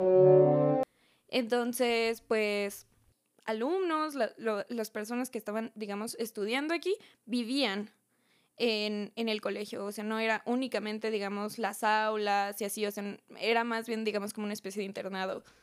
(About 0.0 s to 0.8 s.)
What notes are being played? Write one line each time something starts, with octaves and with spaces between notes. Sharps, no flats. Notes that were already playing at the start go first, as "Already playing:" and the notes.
Already playing: F#3
D3
C4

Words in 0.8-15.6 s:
Entonces, pues alumnos, las personas que estaban, digamos, estudiando aquí, vivían en, en el colegio. O sea, no era únicamente, digamos, las aulas y así, o sea, era más bien, digamos, como una especie de internado.